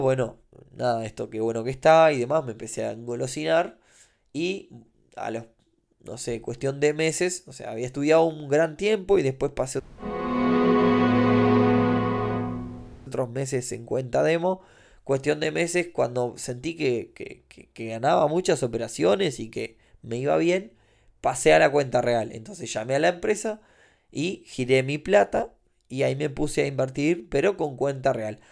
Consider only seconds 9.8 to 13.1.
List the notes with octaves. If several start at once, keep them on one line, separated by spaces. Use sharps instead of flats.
A2 F3 G#3 B3 F#4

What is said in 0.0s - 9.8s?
Bueno, nada, esto qué bueno que está y demás. Me empecé a engolosinar. Y a los, no sé, cuestión de meses, o sea, había estudiado un gran tiempo y después pasé